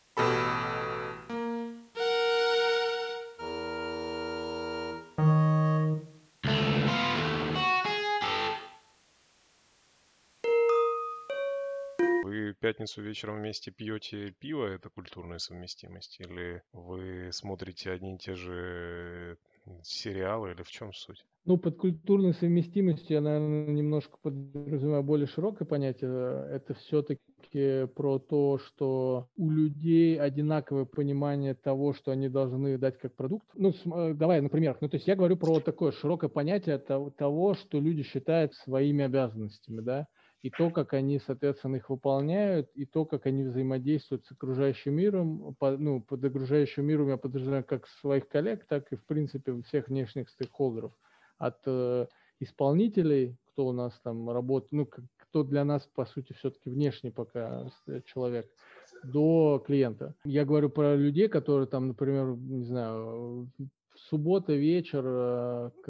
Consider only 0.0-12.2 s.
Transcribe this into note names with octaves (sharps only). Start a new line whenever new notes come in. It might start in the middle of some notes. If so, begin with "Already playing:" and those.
A1 B2 G4 A4 B5
A#3
A#4 F#5
E2 A#4 F6
D#3 C#5 D#5
C#2 A3
B3 F4
D#2 A3
F#4
G#4
G4 A4
A#4
D#6
C#5
F4